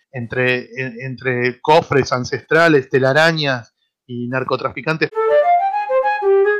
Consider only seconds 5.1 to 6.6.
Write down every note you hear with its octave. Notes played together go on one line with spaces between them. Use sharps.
A4
D5
F5
G5
G#5
C5
G#5
G4
G#4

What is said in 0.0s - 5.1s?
entre, entre cofres ancestrales, telarañas y narcotraficantes